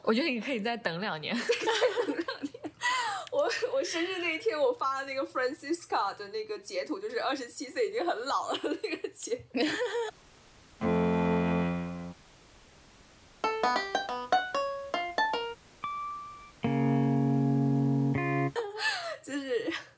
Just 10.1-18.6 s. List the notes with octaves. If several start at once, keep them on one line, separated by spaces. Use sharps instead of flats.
F2 A3
A4
B3
G4
G5
B3
F#5
C#5
F4
A5
A#4
D6
C#3 A#3
C#3 F4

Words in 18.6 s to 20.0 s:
就是